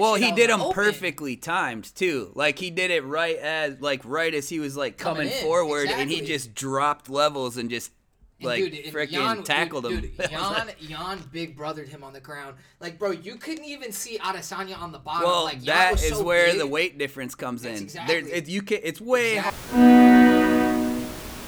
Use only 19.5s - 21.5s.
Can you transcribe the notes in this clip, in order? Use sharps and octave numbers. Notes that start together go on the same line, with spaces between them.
F#3 B3 D#4